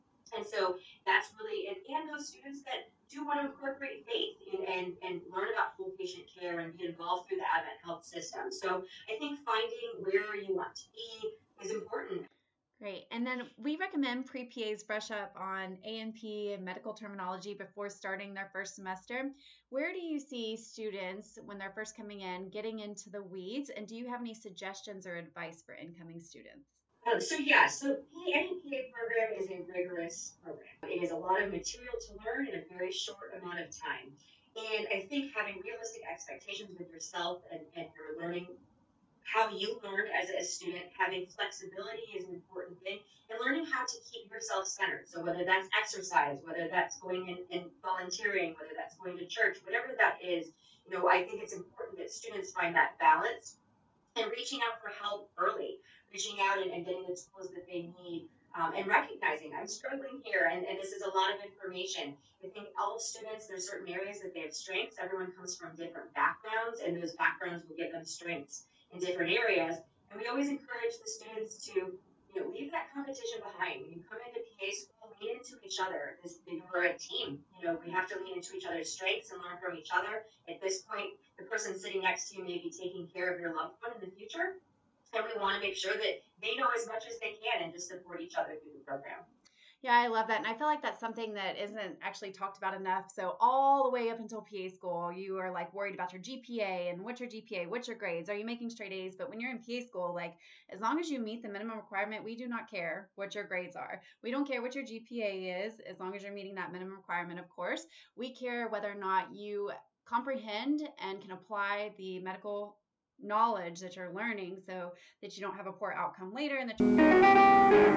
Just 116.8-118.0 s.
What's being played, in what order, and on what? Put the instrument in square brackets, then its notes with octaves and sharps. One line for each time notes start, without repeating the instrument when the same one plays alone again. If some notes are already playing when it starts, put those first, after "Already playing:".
Already playing: [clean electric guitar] B1 B2 G#3
D#4
F#4
G4
G4
G#2 D#3 G3 G#4